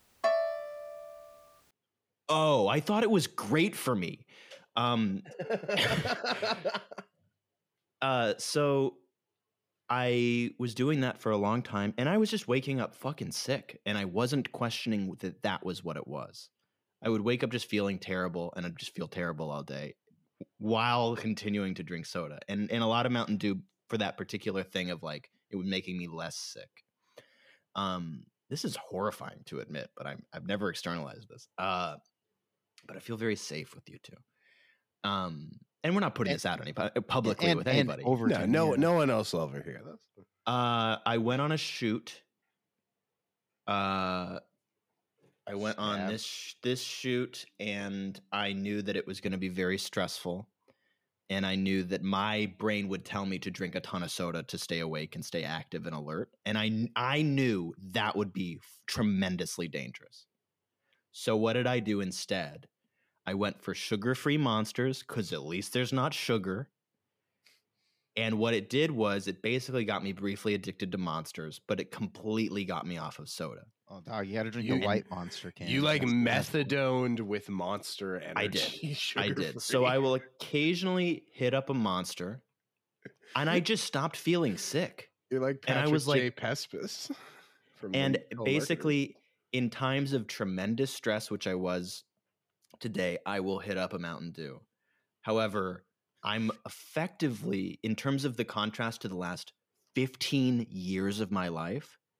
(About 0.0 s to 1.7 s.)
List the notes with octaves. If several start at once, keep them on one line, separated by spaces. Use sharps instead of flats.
D5 E5 C#6